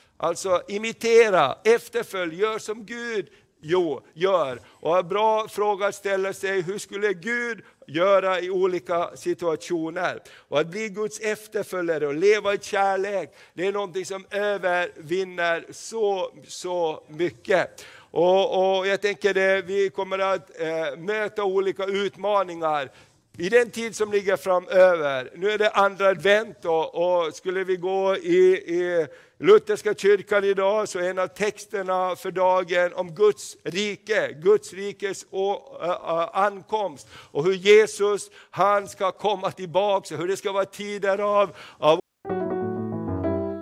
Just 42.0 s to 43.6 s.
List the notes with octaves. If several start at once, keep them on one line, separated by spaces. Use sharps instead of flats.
G4
F#3 F#4
E4
F#3
F#4
A2
A2
E3
F#2
G3 E4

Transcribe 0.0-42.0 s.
Alltså imitera, efterfölj, gör som Gud jo, gör. Och en bra fråga att ställa sig, hur skulle Gud göra i olika situationer? Och att bli Guds efterföljare och leva i kärlek, det är någonting som övervinner så, så mycket. Och, och jag tänker det, vi kommer att eh, möta olika utmaningar i den tid som ligger framöver. Nu är det andra advent och, och skulle vi gå i, i Lutherska kyrkan idag så är en av texterna för dagen om Guds rike, Guds rikes ankomst och hur Jesus han ska komma tillbaka, hur det ska vara tider av, av